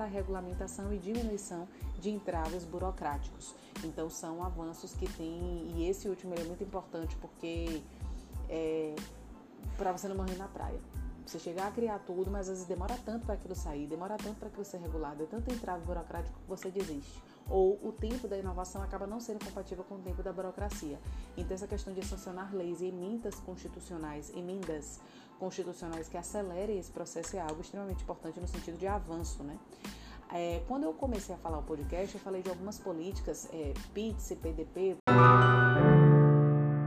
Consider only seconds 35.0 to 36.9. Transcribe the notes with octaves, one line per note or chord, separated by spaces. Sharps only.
B2 G3 B3 E6
D6
D#6
F#6
D3 F3 A3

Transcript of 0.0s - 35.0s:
a regulamentação e diminuição de entraves burocráticos. Então são avanços que tem, e esse último é muito importante porque é para você não morrer na praia. Você chegar a criar tudo, mas às vezes demora tanto para aquilo sair, demora tanto para aquilo ser regulado, é tanto entrave burocrático que você desiste. Ou o tempo da inovação acaba não sendo compatível com o tempo da burocracia. Então, essa questão de sancionar leis e emendas constitucionais, emendas constitucionais que acelerem esse processo é algo extremamente importante no sentido de avanço, né? É, quando eu comecei a falar o podcast, eu falei de algumas políticas, é, PITS, PDP,